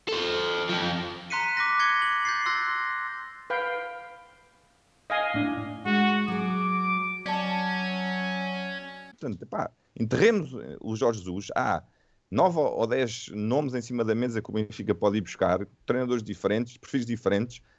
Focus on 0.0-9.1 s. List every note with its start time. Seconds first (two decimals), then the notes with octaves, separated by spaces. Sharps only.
0.09 A4 C5
0.69 F2 F3
1.30 A#5 C6 F#6 B6 C#7 D#7
1.57 D6 F#6 A#6
1.80 G#6 C#7 G7
2.02 F#7
2.25 G6 A6 C7
2.46 C6 E6 F#6 A6 A#6
3.50 B4 F5 G5
5.10 D#5 F5 G#5
5.34 A2 D4
5.85 G#3 F#4
6.28 F#3 G#4 D6
7.26 F#3 C#4 D5 A5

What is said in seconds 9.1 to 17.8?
Portanto, pá, enterremos eh, o Jorge Jesus. Há nove ou dez nomes em cima da mesa que o Benfica pode ir buscar, treinadores diferentes, perfis diferentes.